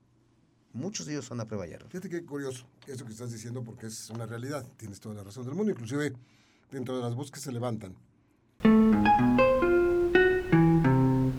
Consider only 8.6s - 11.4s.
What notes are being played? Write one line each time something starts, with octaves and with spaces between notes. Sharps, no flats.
A3
G#2
G#5
B2
C5
F4
F#4
E3
C3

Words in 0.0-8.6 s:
Muchos de ellos son a prueba y error. Fíjate qué curioso eso que estás diciendo porque es una realidad, tienes toda la razón del mundo, inclusive dentro de las voces que se levantan.